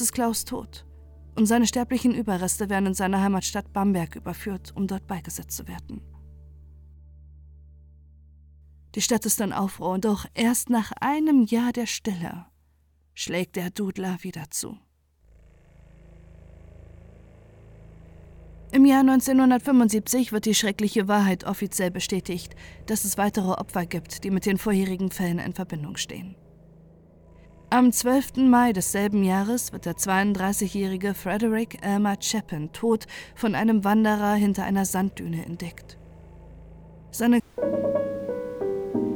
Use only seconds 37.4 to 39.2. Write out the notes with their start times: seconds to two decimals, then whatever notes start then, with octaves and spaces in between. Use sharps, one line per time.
37.58 B4
37.62 G#2 E3 A#3 D#4 C#5
37.73 C#5
37.84 C#5
37.95 C#5
38.29 B4
38.61 G4
38.94 A#2 G#3 B3 D#4 G4